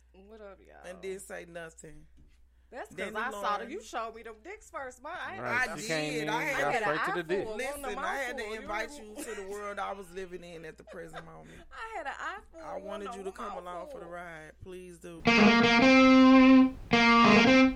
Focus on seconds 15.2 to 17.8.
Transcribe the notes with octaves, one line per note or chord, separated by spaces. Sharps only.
A#3
G#3
A#3
A#3
C4
A#3
G#3
A#3
C4